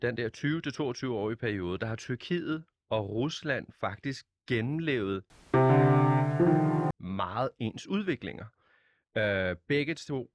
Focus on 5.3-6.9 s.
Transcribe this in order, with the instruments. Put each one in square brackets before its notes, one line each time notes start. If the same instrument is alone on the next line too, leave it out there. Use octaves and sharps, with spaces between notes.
[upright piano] C3
D3
F3
D#3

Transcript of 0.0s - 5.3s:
den der 20-22-årige periode, der har Tyrkiet og Rusland faktisk gennemlevet